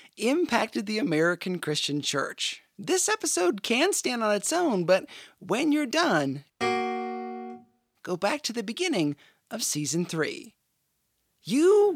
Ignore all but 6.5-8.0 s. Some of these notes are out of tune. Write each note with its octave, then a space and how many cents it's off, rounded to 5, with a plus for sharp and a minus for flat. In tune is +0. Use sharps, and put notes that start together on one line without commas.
A#3 +0 F#4 +10 D6 +0